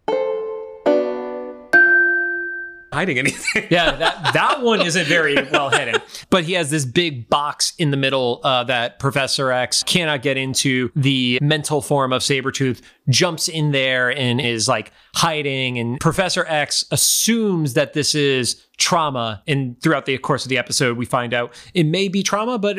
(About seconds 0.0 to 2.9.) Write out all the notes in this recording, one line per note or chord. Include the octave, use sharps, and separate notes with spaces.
A4 C5
B3 D4 F#4
F4 G6